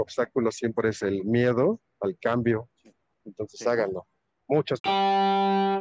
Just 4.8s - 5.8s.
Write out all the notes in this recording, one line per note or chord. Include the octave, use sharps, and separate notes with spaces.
G4 D5